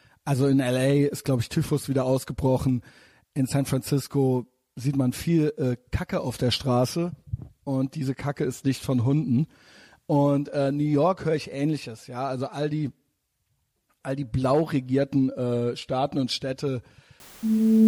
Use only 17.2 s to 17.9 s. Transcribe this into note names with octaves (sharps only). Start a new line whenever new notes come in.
A3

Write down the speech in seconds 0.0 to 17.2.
also in LA ist, glaube ich, Typhus wieder ausgebrochen. In San Francisco sieht man viel äh, Kacke auf der Straße und diese Kacke ist nicht von Hunden. Und äh, New York höre ich Ähnliches. Ja, also all die all die blau regierten äh, Staaten und Städte